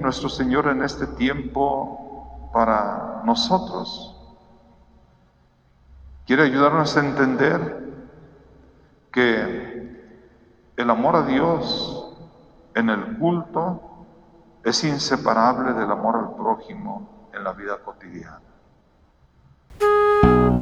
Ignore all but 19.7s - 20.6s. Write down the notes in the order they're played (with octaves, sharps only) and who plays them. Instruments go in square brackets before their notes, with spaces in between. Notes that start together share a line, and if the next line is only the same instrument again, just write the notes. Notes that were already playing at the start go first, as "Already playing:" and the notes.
[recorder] G#4
[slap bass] B1